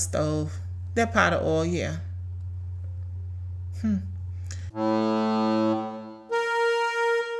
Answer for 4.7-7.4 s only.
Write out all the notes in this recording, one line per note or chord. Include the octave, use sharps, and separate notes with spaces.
A2
A#4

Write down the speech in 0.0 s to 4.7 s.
stove. That pot of oil, yeah. Hmm.